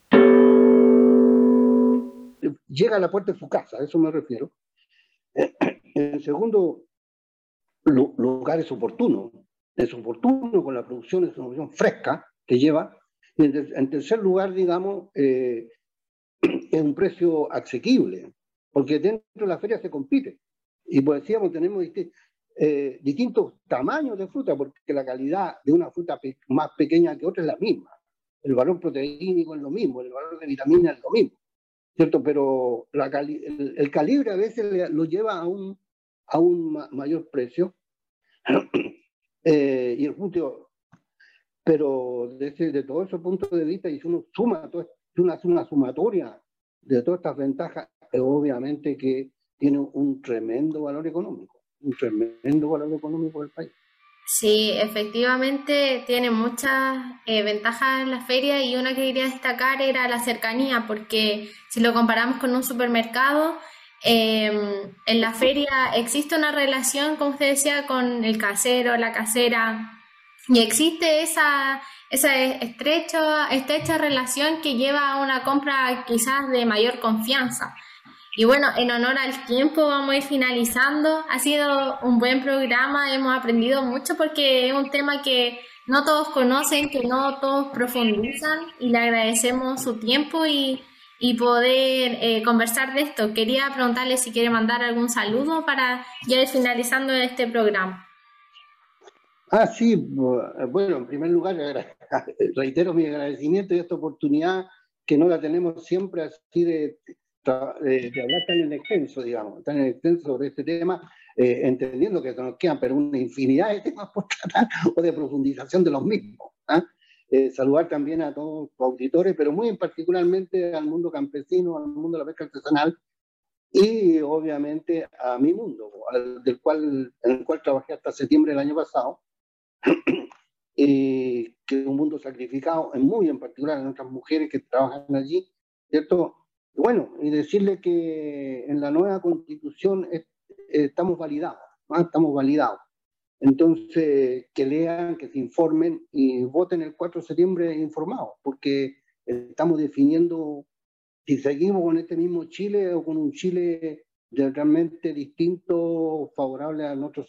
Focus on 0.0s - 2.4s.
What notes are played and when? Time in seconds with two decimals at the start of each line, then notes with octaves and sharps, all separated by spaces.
0.13 B3 G4 A4 C#5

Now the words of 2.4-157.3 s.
llega a la puerta de su casa, a eso me refiero. En segundo lugar es oportuno, es oportuno con la producción, es una producción fresca que lleva. Y en, tercer lugar, digamos, eh, es un precio asequible, porque dentro de la feria se compite. Y pues decíamos, tenemos eh, distintos tamaños de fruta, porque la calidad de una fruta más pequeña que otra es la misma. El valor proteínico es lo mismo, el valor de vitamina es lo mismo. ¿cierto? Pero el, calibre a veces lo lleva a un, a un mayor precio. Eh, y el punto, pero desde de todo ese punto de vista, y si uno suma, todo, si uno hace una sumatoria de todas estas ventajas, obviamente que tiene un tremendo valor económico, un tremendo valor económico del país. Sí, efectivamente tiene muchas eh, ventajas en la feria y una que quería destacar era la cercanía, porque si lo comparamos con un supermercado, em, en la feria existe una relación, como usted decía, con el casero, la casera, y existe esa, esa estrecha, estrecha relación que lleva a una compra quizás de mayor confianza. Y bueno, en honor al tiempo vamos a ir finalizando. Ha sido un buen programa, hemos aprendido mucho porque es un tema que no todos conocen, que no todos profundizan y le agradecemos su tiempo y, poder eh, conversar de esto. Quería preguntarle si quiere mandar algún saludo para ya ir finalizando este programa. Ah, sí, bueno, en primer lugar, reitero mi agradecimiento de esta oportunidad que no la tenemos siempre así de de, hablar tan en extenso, digamos, tan en extenso sobre este tema, eh, entendiendo que nos quedan pero una infinidad de temas por tratar o de profundización de los mismos. ¿ah? Eh, saludar también a todos los auditores, pero muy en particularmente al mundo campesino, al mundo de la pesca artesanal y obviamente a mi mundo, del cual, en el cual trabajé hasta septiembre del año pasado, y que es un mundo sacrificado, muy en particular en otras mujeres que trabajan allí, ¿cierto? Bueno, y decirle que en la nueva constitución estamos validados, ¿ah? estamos validados. Entonces, que lean, que se informen y voten el 4 de septiembre informados, porque estamos definiendo si seguimos con este mismo Chile o con un Chile realmente distinto, favorable a nuestros